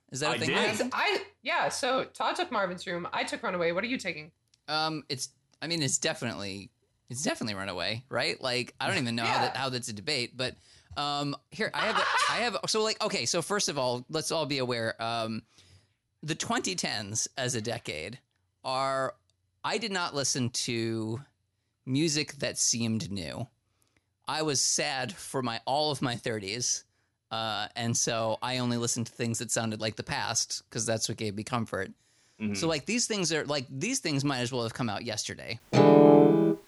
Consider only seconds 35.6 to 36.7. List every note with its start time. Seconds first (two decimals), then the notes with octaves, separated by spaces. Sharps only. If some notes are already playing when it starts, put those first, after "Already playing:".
35.73 D3 E3 G3 G#3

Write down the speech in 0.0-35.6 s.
Is that a I thing? did. I, happened? I yeah. So Todd took Marvin's room. I took Runaway. What are you taking? Um, it's. I mean, it's definitely. It's definitely Runaway, right? Like, I don't even know how, that, how that's a debate, but um, here I have. I have. So, like, okay. So, first of all, let's all be aware. Um, the 2010s as a decade are. I did not listen to music that seemed new. I was sad for my all of my 30s. Uh, and so I only listened to things that sounded like the past because that's what gave me comfort. So like these things are like these things might as well have come out yesterday